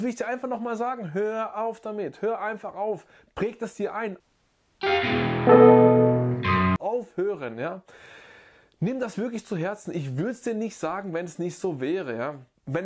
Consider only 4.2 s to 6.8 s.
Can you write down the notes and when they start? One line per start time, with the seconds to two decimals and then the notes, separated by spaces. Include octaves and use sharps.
4.83 G4 F5
5.04 B2 G#3
5.47 B3 A4 D#5
6.45 F#2 C6 D#6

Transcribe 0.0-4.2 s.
will ich dir einfach nochmal sagen. Hör auf damit. Hör einfach auf. Präg das dir ein.